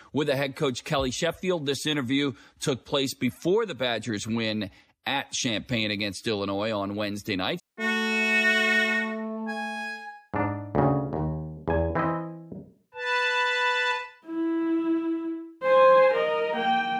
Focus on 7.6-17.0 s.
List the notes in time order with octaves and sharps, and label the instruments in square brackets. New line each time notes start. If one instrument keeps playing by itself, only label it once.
[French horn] A3 [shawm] F#4
[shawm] G#5
[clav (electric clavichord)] G#2 D4
D2 C#3
D#2
E2 G#5
E3 C4 E4 D#5
[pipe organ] B4 A5
[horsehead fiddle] E4
C5 G#5
A#4 D#5
A#3 G5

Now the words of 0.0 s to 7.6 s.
with the head coach Kelly Sheffield. This interview took place before the Badgers win at Champaign against Illinois on Wednesday night.